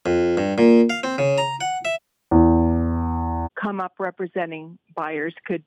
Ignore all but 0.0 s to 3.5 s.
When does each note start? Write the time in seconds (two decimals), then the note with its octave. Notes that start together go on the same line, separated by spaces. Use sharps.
0.06 F2
0.37 G2
0.58 A#2
0.90 F5
1.03 C4
1.18 C#3
1.38 A#5
1.61 F#5
1.85 E5
2.31 E2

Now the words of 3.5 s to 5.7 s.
come up representing buyers could